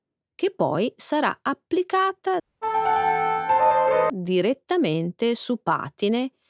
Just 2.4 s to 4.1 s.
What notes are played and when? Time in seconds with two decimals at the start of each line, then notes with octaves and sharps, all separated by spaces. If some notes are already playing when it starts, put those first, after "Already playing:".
2.63 A4 A5
2.74 G5
2.85 F#5
2.96 G5
3.49 C5 A5
3.60 D#5
3.71 C5
3.87 A4
3.92 B4 D#5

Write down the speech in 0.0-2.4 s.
che poi sarà applicata